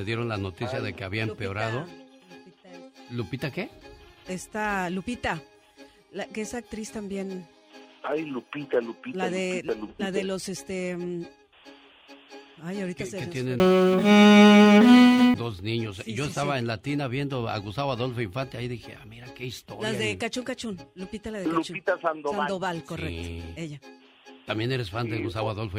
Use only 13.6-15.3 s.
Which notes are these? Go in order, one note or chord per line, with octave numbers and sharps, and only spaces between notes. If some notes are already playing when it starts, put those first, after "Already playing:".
Already playing: F#3
G#3
B3